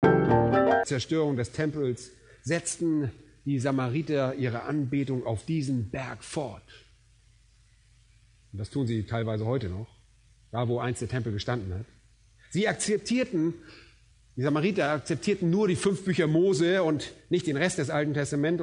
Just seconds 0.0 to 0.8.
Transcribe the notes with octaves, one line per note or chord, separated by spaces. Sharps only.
C#2 E3 F#3 G4 A4 G6
D#1 A#2 A#3 D4 G5 A5
C4 G4 D5 E6 A6
A#4 E5 F5 G5 G6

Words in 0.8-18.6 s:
Zerstörung des Tempels setzten die Samariter ihre Anbetung auf diesen Berg fort. Und das tun sie teilweise heute noch. da wo einst der Tempel gestanden hat. Sie akzeptierten, die Samariter akzeptierten nur die fünf Bücher Mose und nicht den Rest des Alten Testaments